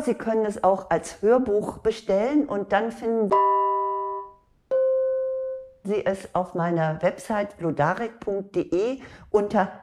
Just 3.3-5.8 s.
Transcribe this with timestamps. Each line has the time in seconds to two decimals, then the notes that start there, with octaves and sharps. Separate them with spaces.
3.31 G4 D#5 B5
4.71 C5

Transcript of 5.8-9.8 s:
Sie es auf meiner Website blodarek.de unter